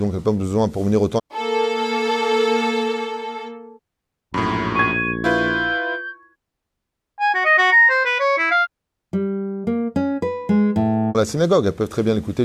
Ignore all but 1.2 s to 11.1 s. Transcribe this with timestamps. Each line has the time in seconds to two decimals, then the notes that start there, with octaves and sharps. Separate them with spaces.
1.33 A#3 A4
4.34 A#1 F#2 A2 B5
4.75 C#6 G#6 D#7
5.24 E4 F4 B4 G6
7.19 G#5
7.34 F#4
7.45 D#5
7.58 F#4
7.72 A#5
7.89 C5
8.05 B4
8.20 C#5
8.38 E4
8.51 F5
9.13 G3
9.67 A#3
9.96 C#4
10.22 B4
10.49 G#3
10.76 A2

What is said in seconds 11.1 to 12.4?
à la synagogue. Elles peuvent très bien l'écouter